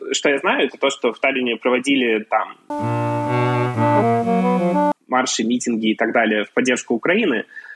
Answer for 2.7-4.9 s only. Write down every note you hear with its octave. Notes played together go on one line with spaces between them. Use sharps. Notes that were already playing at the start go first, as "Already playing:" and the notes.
Already playing: D4
A#2
B2
A#2 D4
G#3
A#3
F#3 A#3
B3
F3
D4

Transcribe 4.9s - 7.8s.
марши, митинги и так далее в поддержку Украины,